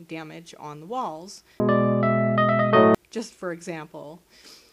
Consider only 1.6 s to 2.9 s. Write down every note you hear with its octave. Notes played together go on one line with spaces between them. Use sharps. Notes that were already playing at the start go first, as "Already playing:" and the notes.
Already playing: B2 G#3
D5
E5
D#5
E5
D#5
A2 F#3 A3 D#5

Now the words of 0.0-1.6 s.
damage on the walls,